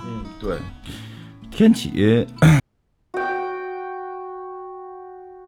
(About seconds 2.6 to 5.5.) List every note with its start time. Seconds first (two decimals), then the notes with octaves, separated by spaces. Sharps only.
3.14 F#4 G5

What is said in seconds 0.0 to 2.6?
嗯，对。天启